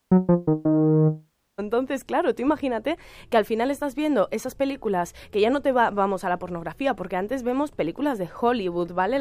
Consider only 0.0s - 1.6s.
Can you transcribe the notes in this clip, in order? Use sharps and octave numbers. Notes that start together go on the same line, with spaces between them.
F#3
F3
D#3
D#3